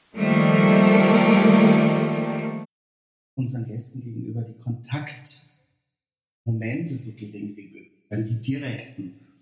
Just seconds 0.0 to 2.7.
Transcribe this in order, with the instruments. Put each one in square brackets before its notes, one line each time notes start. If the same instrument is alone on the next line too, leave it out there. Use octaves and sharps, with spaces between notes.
[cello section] D#3 F3 G3 A3 A#3